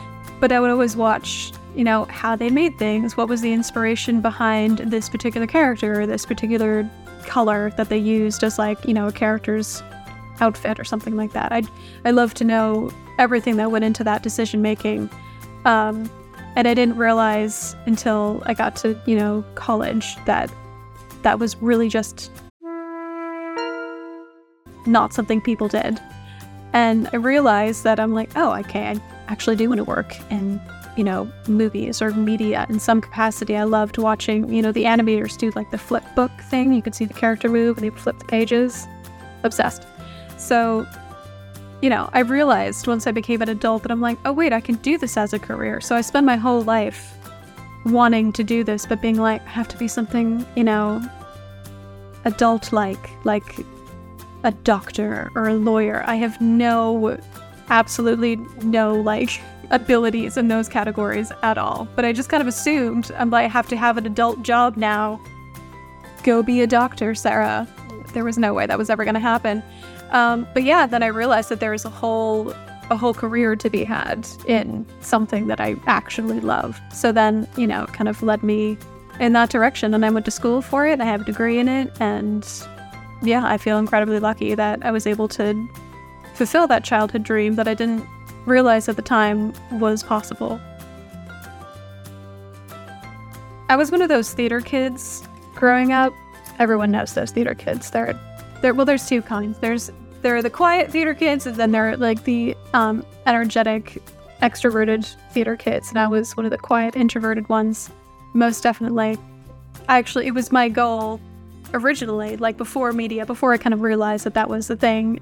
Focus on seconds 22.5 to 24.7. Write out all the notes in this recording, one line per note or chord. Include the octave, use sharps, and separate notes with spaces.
E4
A#4 F6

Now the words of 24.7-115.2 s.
not something people did. And I realized that I'm like, oh, okay, I actually do want to work in, you know, movies or media in some capacity. I loved watching, you know, the animators do like the flip book thing. You could see the character move and they flip the pages. Obsessed. So, you know, I realized once I became an adult that I'm like, oh, wait, I can do this as a career. So I spend my whole life wanting to do this, but being like, I have to be something, you know, adult like, like a doctor or a lawyer. I have no, absolutely no, like, abilities in those categories at all. But I just kind of assumed I'm like, I have to have an adult job now. Go be a doctor, Sarah. There was no way that was ever going to happen. Um, but yeah, then I realized that there was a whole a whole career to be had in something that I actually love. So then, you know, it kind of led me in that direction. And I went to school for it. I have a degree in it. And yeah, I feel incredibly lucky that I was able to fulfill that childhood dream that I didn't realize at the time was possible. I was one of those theater kids growing up. Everyone knows those theater kids. They're, they're well, there's two kinds. There's there are the quiet theater kids, and then there are like the um, energetic, extroverted theater kids. And I was one of the quiet, introverted ones, most definitely. Actually, it was my goal originally, like before media, before I kind of realized that that was the thing.